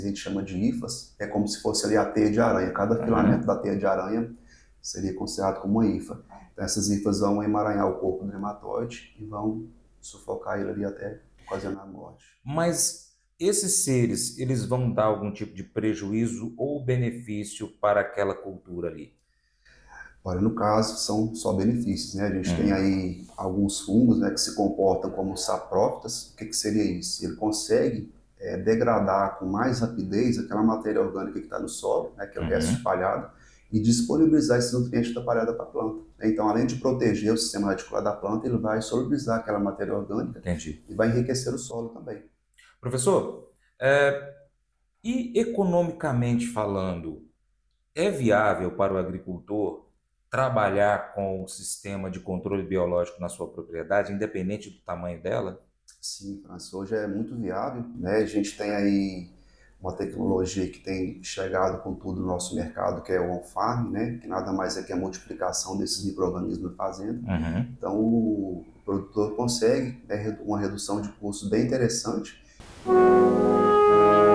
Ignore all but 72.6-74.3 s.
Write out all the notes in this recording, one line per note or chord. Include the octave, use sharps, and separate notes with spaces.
G#2 F#3 B3 F#4
G#4
G#2 E3 G#3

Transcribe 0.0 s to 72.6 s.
gente chama de hifas, é como se fosse ali a teia de aranha. Cada uhum. filamento da teia de aranha seria considerado como uma hifa. Então essas hifas vão emaranhar o corpo do nematóide e vão sufocar ele ali até ocasionar a morte. Mas esses seres, eles vão dar algum tipo de prejuízo ou benefício para aquela cultura ali? Olha, no caso, são só benefícios, né? A gente uhum. tem aí alguns fungos né, que se comportam como saprófitas. O que, que seria isso? Ele consegue é, degradar com mais rapidez aquela matéria orgânica que está no solo, né, que é o uhum. resto espalhado. e disponibilizar esse nutriente da palhada para a planta. Então, além de proteger o sistema radicular da planta, ele vai solubilizar aquela matéria orgânica Entendi. e vai enriquecer o solo também. Professor, é, e economicamente falando, é viável para o agricultor trabalhar com o sistema de controle biológico na sua propriedade, independente do tamanho dela? Sim, Francis, hoje é muito viável. Né? A gente tem aí uma tecnologia que tem chegado com tudo no nosso mercado, que é o on-farm, né? que nada mais é que a multiplicação desses micro-organismos na fazenda. Uhum. Então, o produtor consegue né, uma redução de custo bem interessante